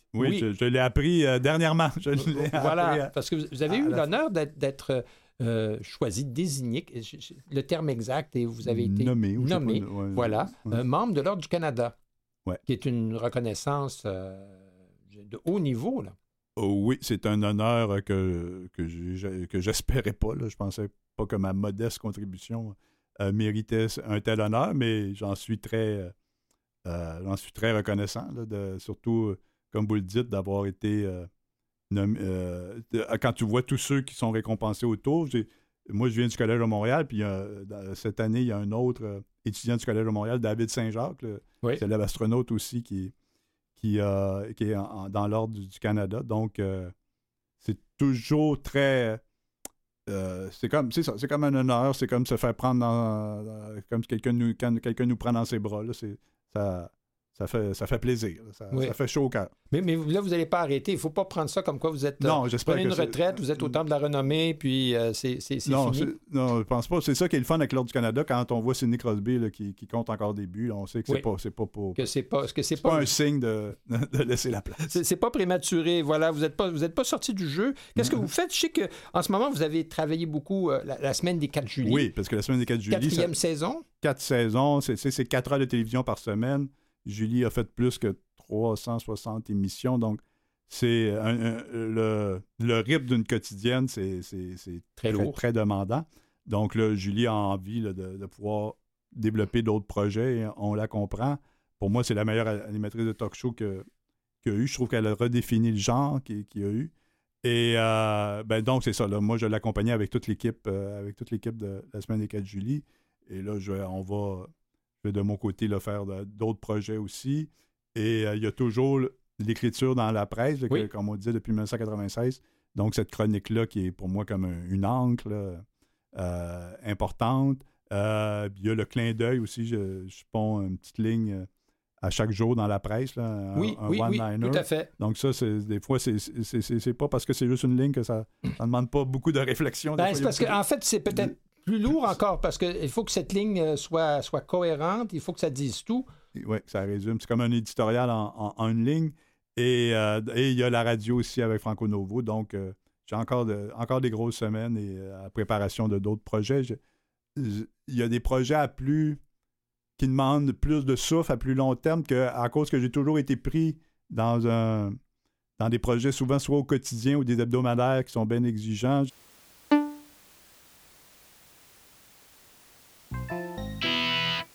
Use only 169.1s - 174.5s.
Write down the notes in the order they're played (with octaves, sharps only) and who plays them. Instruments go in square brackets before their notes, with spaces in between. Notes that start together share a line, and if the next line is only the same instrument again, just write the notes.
[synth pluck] D4
[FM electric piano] B1 C5
F3 E4 A5
G#1 C4 A#6
[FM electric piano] B2 E3 [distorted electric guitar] B3 E4